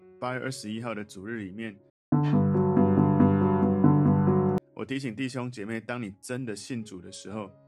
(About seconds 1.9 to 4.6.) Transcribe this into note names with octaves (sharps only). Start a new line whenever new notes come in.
D3
G2
F#3
G2
D3
G2
F#3
G2
D3
G2
F#3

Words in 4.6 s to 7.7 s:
我提醒弟兄姐妹，当你真的信主的时候，